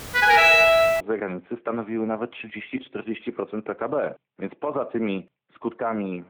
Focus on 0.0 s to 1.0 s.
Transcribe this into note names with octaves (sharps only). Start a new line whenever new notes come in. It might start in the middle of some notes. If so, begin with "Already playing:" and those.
B4
G#5
A#4
E5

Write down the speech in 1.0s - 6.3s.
z zagranicy stanowiły nawet 30-40% PKB. Więc poza tymi skutkami